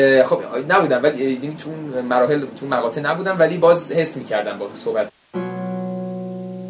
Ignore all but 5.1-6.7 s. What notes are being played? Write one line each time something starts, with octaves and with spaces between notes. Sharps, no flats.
B2 F#3 F4 C#5